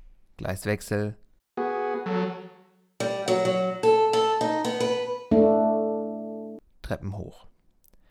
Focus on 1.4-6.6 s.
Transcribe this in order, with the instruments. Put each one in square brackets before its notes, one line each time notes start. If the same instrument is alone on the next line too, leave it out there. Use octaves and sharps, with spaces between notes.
[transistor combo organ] B3 F#4 G#4
[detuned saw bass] F#3 [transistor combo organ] A4
[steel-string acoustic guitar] G3
F#3
F#3
A4
A4
D#4
B3
B4
[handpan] A3 D4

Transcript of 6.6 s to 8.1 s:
Treppen hoch.